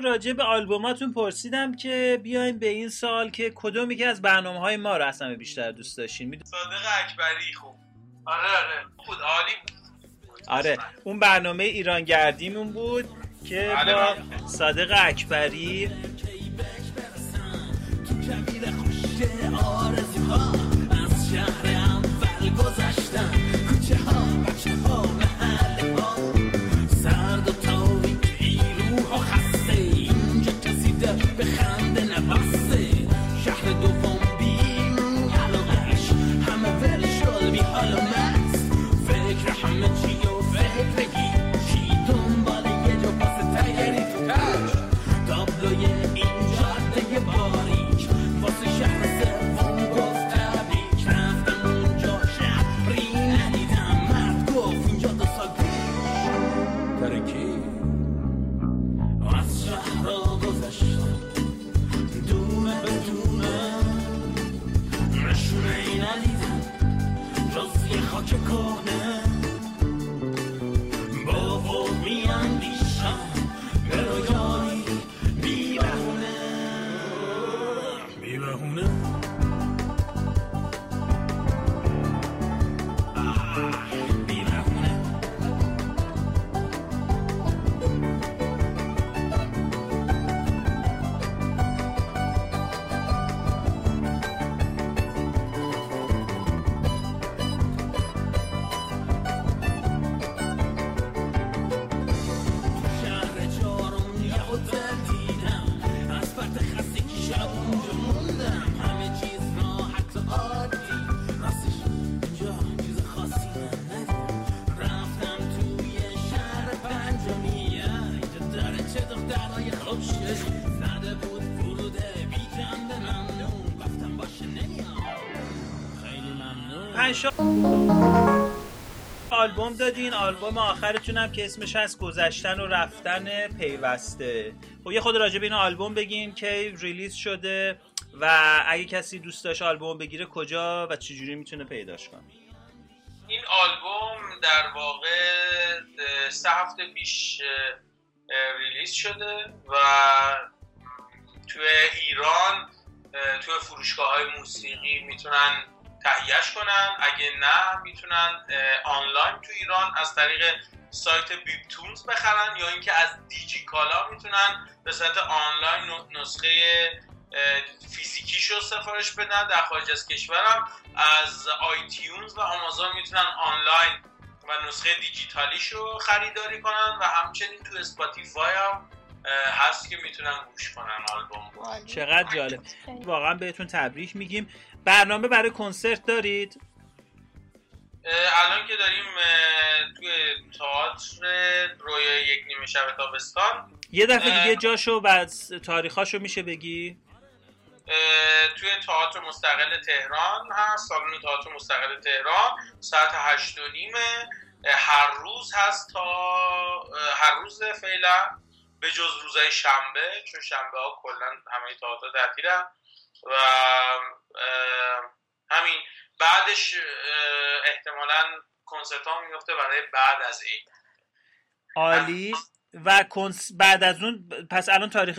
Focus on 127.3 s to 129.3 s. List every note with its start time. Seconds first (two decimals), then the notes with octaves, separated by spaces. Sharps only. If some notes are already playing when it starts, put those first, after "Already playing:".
127.39 G#2 D#4
127.56 G#3
127.64 C#4 F4
127.72 G#3
127.89 F2 D#4 G#4
128.01 F4 A#4
128.06 G#3
128.14 F4 A#4
128.26 G#4 C#5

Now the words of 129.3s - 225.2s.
آلبوم دادین. آلبوم آخرتون هم که اسمش هست گذشتن و رفتن پیوسته. خب یه خود راجع به این آلبوم بگین که release شده و اگه کسی دوست داشت آلبوم بگیره کجا و چجوری می‌تونه پیداش کنه. این آلبوم در واقع سه هفته پیش release شده و توی ایران توی فروشگاه های موسیقی می‌تونن تهیهش کنن. اگه نه می‌تونن آنلاین تو ایران از طریق سایت بیبتونز بخرن یا اینکه از دیجی کالا می‌تونن به صورت آنلاین نسخه اه، فیزیکیش رو سفارش بدن. در خارج از کشورم از iTunes و آمازون می‌تونن آنلاین و نسخه دیجیتالیش رو خریداری کنن و همچنین تو Spotify هم هست که می‌تونن گوش کنن آلبوم. چقدر جالب. واقعا بهتون تبریک میگیم. برنامه برای کنسرت دارید؟ الان که داریم توی تئاتر رویا یک نیمه شب تابستان. یه دفعه. دیگه جاشو بعد تاریخاشو میشه بگی؟ توی تئاتر مستقل تهران هست سالن تئاتر مستقل تهران. ساعت هشت و نیمه. هر روز هست تا هر روز فعلا. به جز روزهای شنبه چون شنبه ها کلا همه تئاتر تعطیلن و همین بعدش احتمالا کنسرت ها میفته برای بعد از عید. عالی. و کنس... بعد از اون پس الان تاریخ